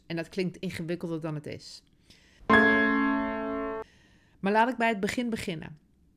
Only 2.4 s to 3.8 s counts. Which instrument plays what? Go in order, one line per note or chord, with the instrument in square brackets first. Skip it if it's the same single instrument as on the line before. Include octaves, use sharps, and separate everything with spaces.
[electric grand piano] A3 [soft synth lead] C#4 [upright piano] C6 G#6